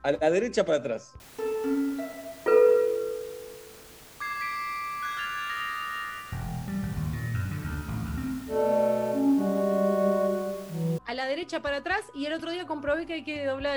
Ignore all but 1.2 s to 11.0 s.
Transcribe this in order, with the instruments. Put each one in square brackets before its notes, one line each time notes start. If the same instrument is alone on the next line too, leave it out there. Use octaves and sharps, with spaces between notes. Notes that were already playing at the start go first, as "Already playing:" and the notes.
[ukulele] A4
C#4
E5
[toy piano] F4 A4 B4
[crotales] D6 G#6 C7
B6 D7
D6 F#6 G#6
F6 G#6 A6 F7
D#6 G#6 A#6
[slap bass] E1
G3
G#1
D#2
A#2
F#2
D3
D2
A1
D2
C4
[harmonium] B2 A3 A4 [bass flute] D5
[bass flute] C#4
[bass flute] G3 [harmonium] G#3 F#4
[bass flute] E3 [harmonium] F#3